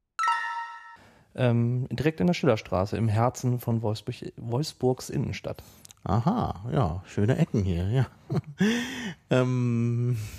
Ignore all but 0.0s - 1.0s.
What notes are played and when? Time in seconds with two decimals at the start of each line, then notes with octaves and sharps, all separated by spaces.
0.19 E6
0.23 A#6
0.28 A#5
0.32 A6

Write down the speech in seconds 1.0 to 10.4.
ähm, direkt in der Schillerstraße, im Herzen von Wolfsburg, Wolfsburgs Innenstadt. Aha, ja, schöne Ecken hier, ja. ähm,